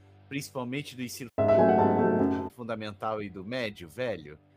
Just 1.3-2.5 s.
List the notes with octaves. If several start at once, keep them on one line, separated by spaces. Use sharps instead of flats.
G#2 E5
E5
F#3 A3 G#5
F#5
G#2 A5
F#3 A3
F#2